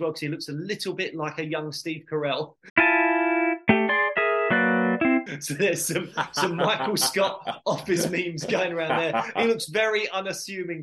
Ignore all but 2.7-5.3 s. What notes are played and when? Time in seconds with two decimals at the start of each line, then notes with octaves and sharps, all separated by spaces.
2.78 E4 F4 G#5 A5
3.69 A3 G4
3.89 G#4 D5 C6
4.17 G#4 A#4 E5
4.51 F#3 A#3 B4 D5
5.01 C4 E4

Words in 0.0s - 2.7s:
well because he looks a little bit like a young Steve Carell.